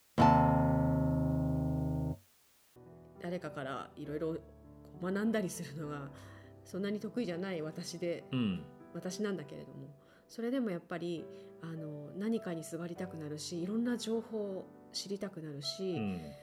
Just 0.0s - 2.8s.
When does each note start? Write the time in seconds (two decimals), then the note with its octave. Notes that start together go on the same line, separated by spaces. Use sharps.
0.18 D#2 C3 A5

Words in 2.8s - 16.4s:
う誰かからいろいろ学んだりするのがそんなに得意じゃない私でうん。私なんだけれども。それでもやっぱりあの何かにすがりたくなるしいろんな情報を知りたくなるし、うん。